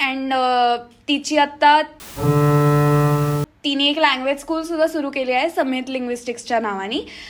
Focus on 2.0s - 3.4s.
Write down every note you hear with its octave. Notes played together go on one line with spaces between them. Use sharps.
D3